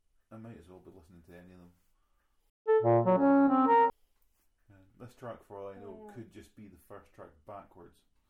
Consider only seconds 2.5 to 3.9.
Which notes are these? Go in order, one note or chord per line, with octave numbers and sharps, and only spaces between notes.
A4
A#2
F#3
C#4
C4
A#4